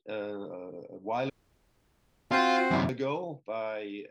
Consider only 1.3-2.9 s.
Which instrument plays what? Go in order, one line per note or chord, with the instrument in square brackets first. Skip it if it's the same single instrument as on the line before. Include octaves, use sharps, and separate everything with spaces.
[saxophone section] C4 F#4 C5 [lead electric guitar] F4
[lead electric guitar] F#2 C3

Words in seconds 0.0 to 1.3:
uh, a while